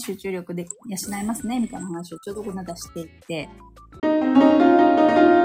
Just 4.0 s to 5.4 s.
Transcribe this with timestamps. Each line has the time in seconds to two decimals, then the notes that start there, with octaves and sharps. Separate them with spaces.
4.03 D#4
4.21 C4
4.35 C#4
4.41 D#4
4.60 F4
4.79 D#4
4.97 D#4
5.09 D#4
5.16 F4